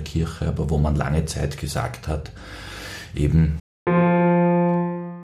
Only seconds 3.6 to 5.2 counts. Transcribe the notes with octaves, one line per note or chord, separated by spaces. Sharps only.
F3